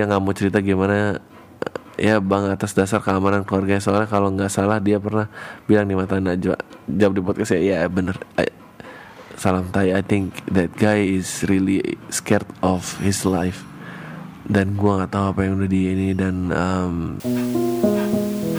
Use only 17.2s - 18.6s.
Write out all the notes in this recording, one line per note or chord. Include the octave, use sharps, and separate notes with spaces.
B2
F4
G#3
G#3
E3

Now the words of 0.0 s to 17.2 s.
nggak mau cerita gimana ya bang atas dasar keamanan keluarga. Soalnya kalau nggak salah dia pernah bilang di mata Najwa jawab di podcast ya ya bener. I- salam tay I think that guy is really scared of his life. Dan gua nggak tahu apa yang udah di ini dan um,